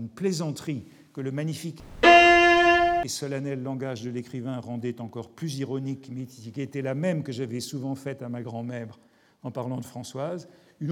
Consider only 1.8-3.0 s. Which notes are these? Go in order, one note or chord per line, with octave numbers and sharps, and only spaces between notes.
F4